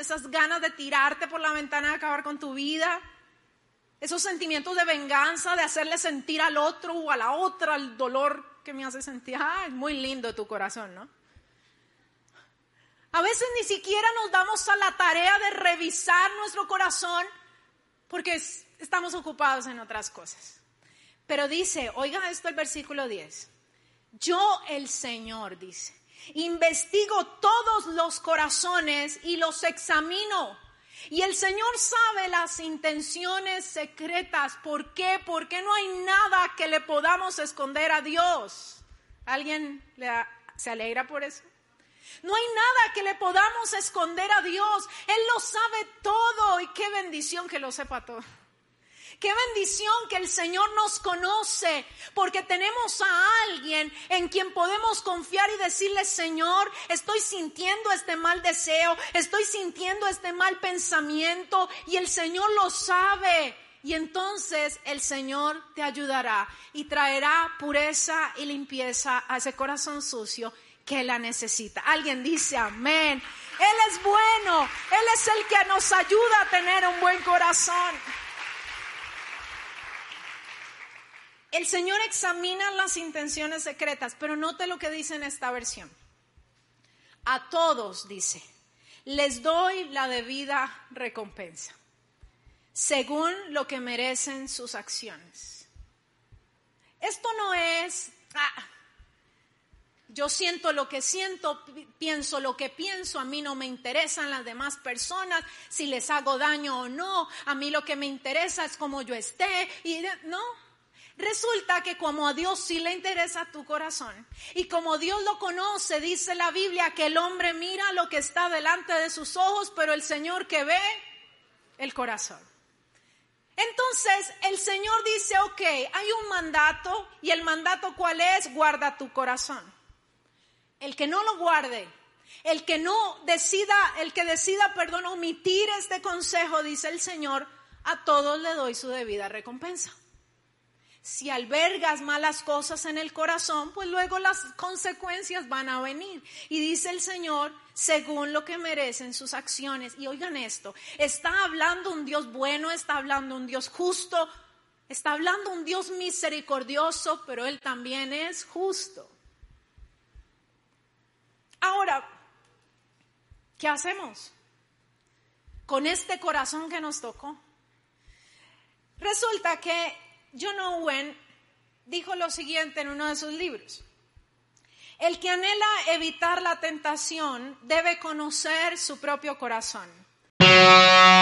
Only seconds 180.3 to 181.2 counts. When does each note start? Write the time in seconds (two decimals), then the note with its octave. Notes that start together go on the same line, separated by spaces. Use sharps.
180.41 F#3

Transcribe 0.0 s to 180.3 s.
esas ganas de tirarte por la ventana de acabar con tu vida, esos sentimientos de venganza, de hacerle sentir al otro o a la otra el dolor que me hace sentir. Ah, es muy lindo tu corazón, ¿no? A veces ni siquiera nos damos a la tarea de revisar nuestro corazón porque estamos ocupados en otras cosas. Pero dice, oiga esto el versículo 10, yo el Señor dice, Investigo todos los corazones y los examino. Y el Señor sabe las intenciones secretas. ¿Por qué? Porque no hay nada que le podamos esconder a Dios. ¿Alguien se alegra por eso? No hay nada que le podamos esconder a Dios. Él lo sabe todo y qué bendición que lo sepa todo. Qué bendición que el Señor nos conoce, porque tenemos a alguien en quien podemos confiar y decirle, Señor, estoy sintiendo este mal deseo, estoy sintiendo este mal pensamiento y el Señor lo sabe. Y entonces el Señor te ayudará y traerá pureza y limpieza a ese corazón sucio que la necesita. Alguien dice amén. Él es bueno. Él es el que nos ayuda a tener un buen corazón. El Señor examina las intenciones secretas, pero note lo que dice en esta versión. A todos, dice, les doy la debida recompensa, según lo que merecen sus acciones. Esto no es, ah, yo siento lo que siento, pienso lo que pienso, a mí no me interesan las demás personas, si les hago daño o no, a mí lo que me interesa es cómo yo esté y no. Resulta que como a Dios sí le interesa tu corazón y como Dios lo conoce, dice la Biblia que el hombre mira lo que está delante de sus ojos, pero el Señor que ve el corazón. Entonces el Señor dice, ok, hay un mandato y el mandato cuál es, guarda tu corazón. El que no lo guarde, el que no decida, el que decida, perdón, omitir este consejo, dice el Señor, a todos le doy su debida recompensa. Si albergas malas cosas en el corazón, pues luego las consecuencias van a venir. Y dice el Señor, según lo que merecen sus acciones. Y oigan esto, está hablando un Dios bueno, está hablando un Dios justo, está hablando un Dios misericordioso, pero Él también es justo. Ahora, ¿qué hacemos con este corazón que nos tocó? Resulta que John Owen dijo lo siguiente en uno de sus libros. El que anhela evitar la tentación debe conocer su propio corazón.